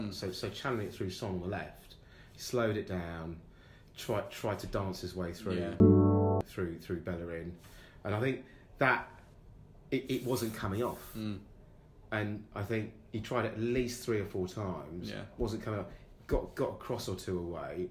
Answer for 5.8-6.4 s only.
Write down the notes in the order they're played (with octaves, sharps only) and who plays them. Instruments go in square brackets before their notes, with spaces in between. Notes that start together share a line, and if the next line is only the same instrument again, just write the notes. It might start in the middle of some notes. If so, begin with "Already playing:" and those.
Already playing: [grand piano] G2 F#3 A3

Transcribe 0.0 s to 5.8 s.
Mm. So so channeling it through Son on the left, he slowed it down, tried tried to dance his way through Yeah.